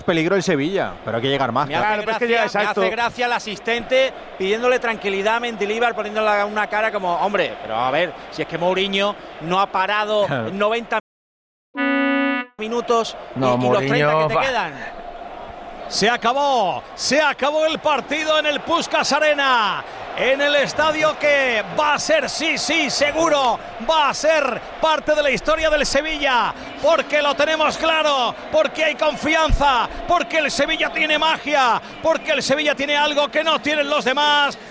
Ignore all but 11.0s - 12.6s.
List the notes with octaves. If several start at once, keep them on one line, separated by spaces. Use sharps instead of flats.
B3 C#4